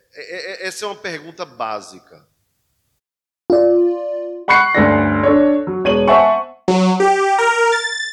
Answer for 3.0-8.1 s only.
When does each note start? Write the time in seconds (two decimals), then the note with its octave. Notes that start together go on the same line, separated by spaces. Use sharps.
3.50 F4 D5
4.48 F#5 B5 C#6 F#6 C7 C#7
4.75 D2 G2 C#4 A4 D5 A#6
5.23 D4 A4 C#5
5.67 F#3
5.84 E1 C#5 D#7 F#7
6.08 C5 E5 F#5 G#5 A5 C#6
6.68 F#3
7.00 G4
7.38 A#4
7.72 A6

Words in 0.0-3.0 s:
é, é essa é uma pergunta básica.